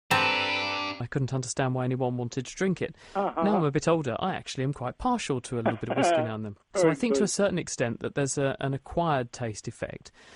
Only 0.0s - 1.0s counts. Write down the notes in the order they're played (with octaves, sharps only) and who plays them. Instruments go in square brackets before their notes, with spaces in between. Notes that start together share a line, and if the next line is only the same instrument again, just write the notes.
[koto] C4 [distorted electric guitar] D4 G4 [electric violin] A4 B4 [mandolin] A5 A#5